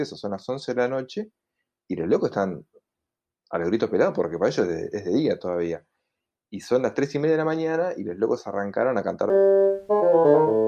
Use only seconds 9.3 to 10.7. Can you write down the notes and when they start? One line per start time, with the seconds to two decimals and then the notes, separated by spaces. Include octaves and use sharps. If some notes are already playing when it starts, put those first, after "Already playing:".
Already playing: G3
9.90 G#3
10.02 F3
10.13 E3
10.24 D3
10.35 D#3
10.47 A2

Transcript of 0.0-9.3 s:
eso, son las 11 de la noche, y los locos están a los gritos pelados, porque para ellos es de, es de día todavía. Y son las 3 y media de la mañana, y los locos arrancaron a cantar